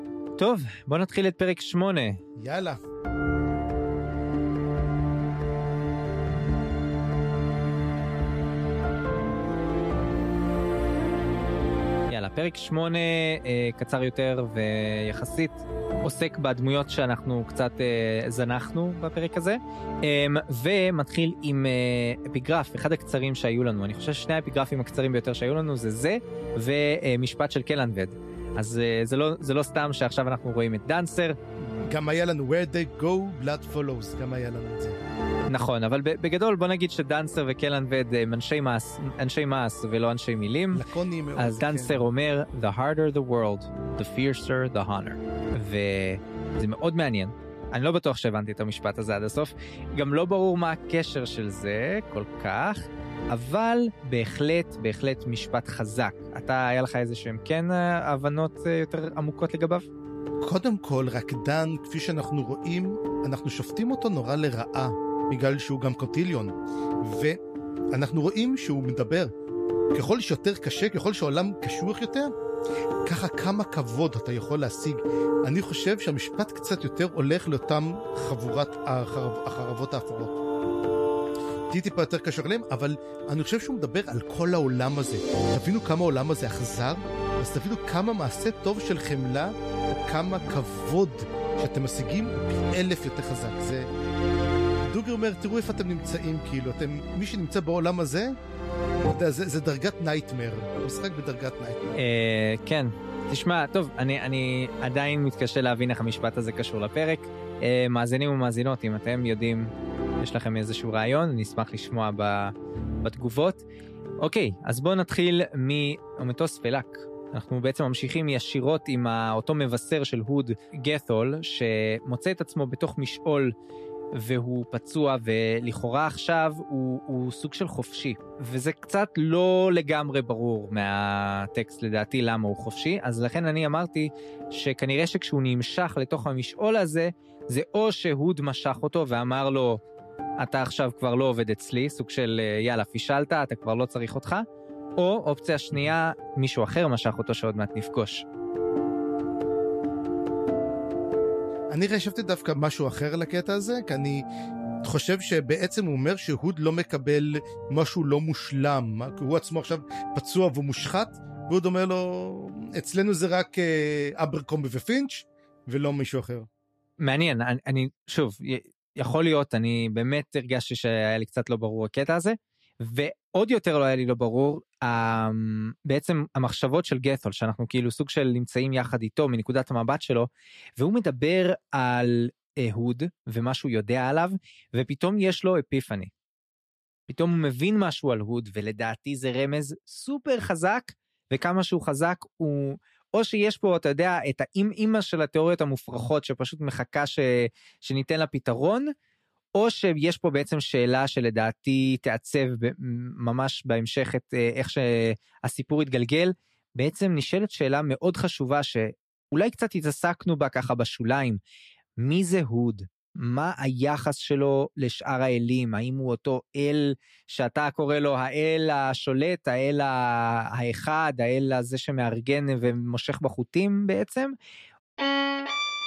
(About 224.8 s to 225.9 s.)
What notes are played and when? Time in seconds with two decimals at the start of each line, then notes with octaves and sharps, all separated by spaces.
224.98 C#4
225.47 D6